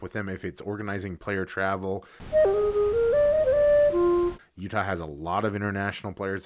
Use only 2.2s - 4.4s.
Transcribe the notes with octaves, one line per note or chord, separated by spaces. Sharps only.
D#5
G4
G#4
G#4
A#4
D5
D#5
C5
D5
F4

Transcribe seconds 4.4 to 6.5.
Utah has a lot of international players,